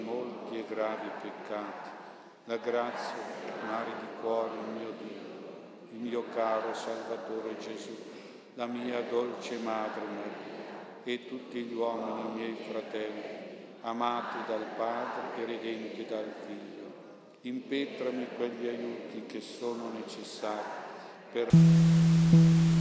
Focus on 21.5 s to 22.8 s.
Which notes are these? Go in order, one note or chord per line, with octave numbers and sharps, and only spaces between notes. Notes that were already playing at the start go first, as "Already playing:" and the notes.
E3
E3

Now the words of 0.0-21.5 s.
molti e gravi peccati, la grazia, mare di cuore, mio Dio, il mio caro Salvatore Gesù, la mia dolce Madre Maria e tutti gli uomini miei fratelli, amati dal Padre e redenti dal Figlio. Impetrami quegli aiuti che sono necessari per